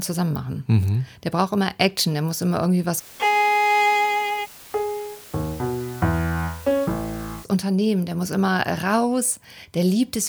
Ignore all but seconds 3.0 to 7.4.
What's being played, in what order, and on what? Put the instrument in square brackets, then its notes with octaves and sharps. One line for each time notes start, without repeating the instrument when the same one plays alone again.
[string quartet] G#4
[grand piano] G#4
D#2
B2
E2
C#4
A1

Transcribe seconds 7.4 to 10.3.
unternehmen, der muss immer raus. Der liebt es,